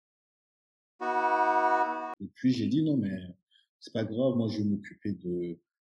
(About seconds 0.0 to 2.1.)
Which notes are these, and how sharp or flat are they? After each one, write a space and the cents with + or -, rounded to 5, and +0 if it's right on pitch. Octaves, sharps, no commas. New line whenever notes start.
B3 -30 D#4 +45 F#4 +0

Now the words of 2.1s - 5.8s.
Et puis j'ai dit non, mais c'est pas grave, moi je vais m'occuper de,